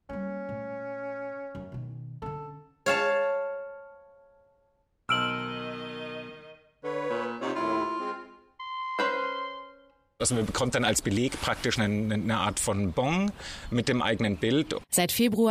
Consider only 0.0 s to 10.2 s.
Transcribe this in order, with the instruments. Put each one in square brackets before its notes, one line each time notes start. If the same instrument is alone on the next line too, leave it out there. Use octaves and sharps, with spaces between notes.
[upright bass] G3 A#3 [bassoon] C#4
[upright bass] A#2 A3
F#2
B2 D#3
[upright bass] D3 C#4 [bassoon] A4
[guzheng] C#5 F5 A5
[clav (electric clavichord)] B1 C5 [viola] D#3 D#5 [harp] E6 [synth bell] F6 D7 F#7
[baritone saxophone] D3 [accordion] B4 C#5
[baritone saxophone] A#2
[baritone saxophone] C3 [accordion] D#4 F4 C#5
[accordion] D#2 A2 E4 [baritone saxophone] F4
[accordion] G#3 C4
[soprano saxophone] C6
[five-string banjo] C#4 B4 C5